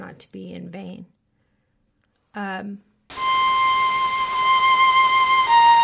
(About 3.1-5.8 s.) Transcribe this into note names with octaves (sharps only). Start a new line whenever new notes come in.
C6
C6
A#5